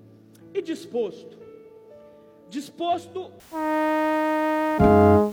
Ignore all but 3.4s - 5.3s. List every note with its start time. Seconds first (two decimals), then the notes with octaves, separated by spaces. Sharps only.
3.54 D#4
4.80 F#2 G#3 D#4 F5